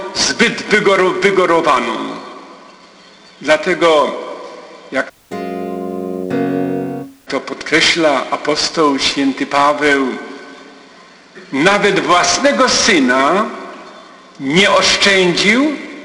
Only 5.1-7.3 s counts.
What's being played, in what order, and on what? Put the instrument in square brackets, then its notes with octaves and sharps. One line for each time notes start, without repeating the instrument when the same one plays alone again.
[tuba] F#2 [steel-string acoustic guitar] G#3 F4
[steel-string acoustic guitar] C#3 A#3 B3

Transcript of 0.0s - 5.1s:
zbyt wygorowaną. Dlatego, jak